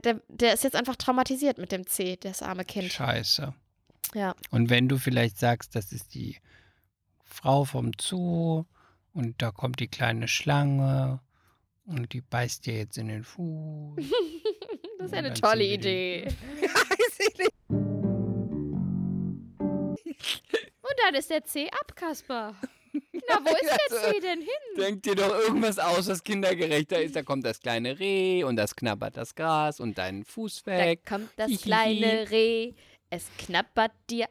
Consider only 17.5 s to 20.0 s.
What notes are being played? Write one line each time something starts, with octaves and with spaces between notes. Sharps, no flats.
A2 D3 G3 G#3
B1 A2 F3 G3
D2
F#1
F#1 G3 D4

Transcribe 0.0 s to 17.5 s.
der, der ist jetzt einfach traumatisiert mit dem C, das arme Kind. Scheiße. Ja. Und wenn du vielleicht sagst, das ist die Frau vom Zoo und da kommt die kleine Schlange und die beißt dir jetzt in den Fuß. Das ist Und eine tolle Idee. Weiß